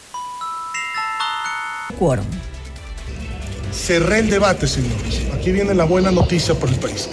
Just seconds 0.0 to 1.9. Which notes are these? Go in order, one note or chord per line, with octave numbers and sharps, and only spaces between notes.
B5
E6
A#6 C7 E7 F7
A5 E6 A6
A5 A#5 C#6 D#6 F#6 G7
F#6 C#7